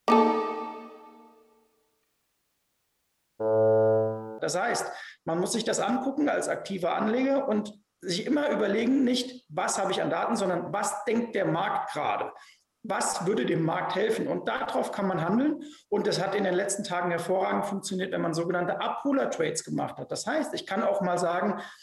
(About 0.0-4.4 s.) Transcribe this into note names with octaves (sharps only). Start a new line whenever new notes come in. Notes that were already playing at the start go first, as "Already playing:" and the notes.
A#3 D#4 A4
A2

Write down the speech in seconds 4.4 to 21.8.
Das heißt, man muss sich das angucken als aktiver Anleger und sich immer überlegen, nicht was habe ich an Daten, sondern was denkt der Markt gerade was würde dem Markt helfen? Und darauf kann man handeln. Und das hat in den letzten Tagen hervorragend funktioniert, wenn man sogenannte Upholer-Trades gemacht hat. Das heißt, ich kann auch mal sagen,